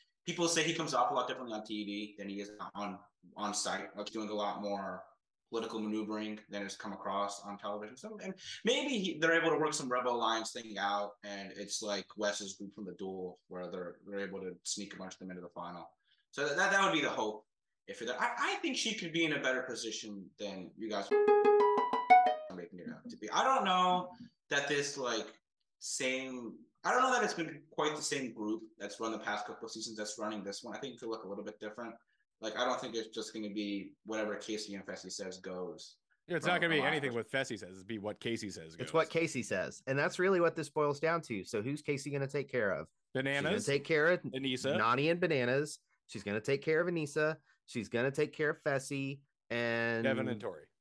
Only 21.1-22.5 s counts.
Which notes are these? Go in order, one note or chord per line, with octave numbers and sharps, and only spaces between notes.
G#4
G#4
G#4
B5
B5
B5
F#5
D#5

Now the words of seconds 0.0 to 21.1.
people say he comes off a lot differently on TV than he is on on site. Like doing a lot more political maneuvering than has come across on television. So, and maybe he, they're able to work some Rebel Alliance thing out, and it's like Wes's group from the duel where they're they're able to sneak a bunch of them into the final. So that that would be the hope. If it, I, I think she could be in a better position than you guys